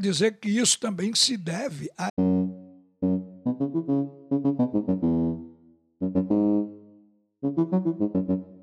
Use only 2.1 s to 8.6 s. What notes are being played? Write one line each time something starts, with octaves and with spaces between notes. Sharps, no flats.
F#2
F#2
B2
C#3
E3
C#3
C#3
C#3
B2
G#2
F#2
E2
F#2
F#2
G#2
C#3
E3
F#3
E3
G#2
F#2
F#2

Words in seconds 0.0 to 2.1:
dizer que isso também se deve a